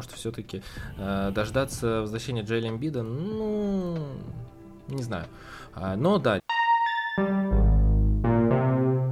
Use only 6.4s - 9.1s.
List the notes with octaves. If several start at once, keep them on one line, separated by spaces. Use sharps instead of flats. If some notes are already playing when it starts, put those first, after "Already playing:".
A#5
A6
G3
G#1
A#2
C3